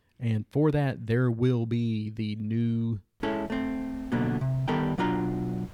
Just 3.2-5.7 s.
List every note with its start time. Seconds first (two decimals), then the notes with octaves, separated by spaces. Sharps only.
3.23 G#3 C#4 E4 A4
3.50 A3 C4
4.12 B2 D3 F#3 A#3 B3
4.41 C3
4.68 D#3 G3 B3 A4 A#4 G5
4.98 B1 F#3 D4 F4 A#5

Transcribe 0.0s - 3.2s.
And for that, there will be the new